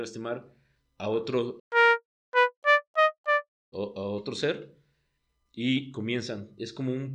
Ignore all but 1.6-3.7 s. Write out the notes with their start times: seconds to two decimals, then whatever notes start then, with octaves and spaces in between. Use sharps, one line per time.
1.74 A#4
2.35 B4
2.66 D5
2.97 D#5
3.28 D5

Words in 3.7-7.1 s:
a, a otro ser y comienzan. Es como un